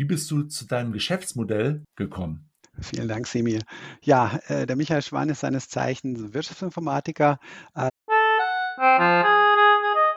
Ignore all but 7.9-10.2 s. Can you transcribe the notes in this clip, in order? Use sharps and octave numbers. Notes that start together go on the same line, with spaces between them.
A4
F#5
C4
F3
G#4
G#4
G#4
D#5